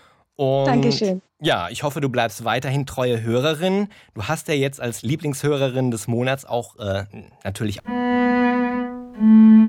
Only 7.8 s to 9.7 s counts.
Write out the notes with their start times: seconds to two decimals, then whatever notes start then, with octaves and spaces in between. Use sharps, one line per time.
7.89 B3
9.18 A3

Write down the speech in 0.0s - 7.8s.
Und Dankeschön. Ja, ich hoffe, du bleibst weiterhin treue Hörerin. Du hast ja jetzt als Lieblingshörerin des Monats auch äh, natürlich